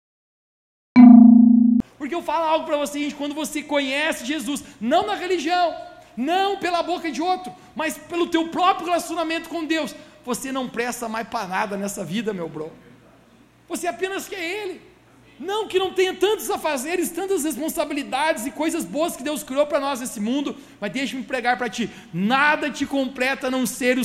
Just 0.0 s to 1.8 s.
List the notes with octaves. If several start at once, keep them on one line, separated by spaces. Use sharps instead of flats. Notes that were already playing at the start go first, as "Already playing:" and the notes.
A3 B3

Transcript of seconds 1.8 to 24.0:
Porque eu falo algo para você, gente, quando você conhece Jesus, não na religião, não pela boca de outro, mas pelo teu próprio relacionamento com Deus, você não presta mais para nada nessa vida, meu bro. Você apenas quer Ele. Não que não tenha tantos afazeres, tantas responsabilidades e coisas boas que Deus criou para nós nesse mundo, mas deixa-me pregar para ti: nada te completa a não ser o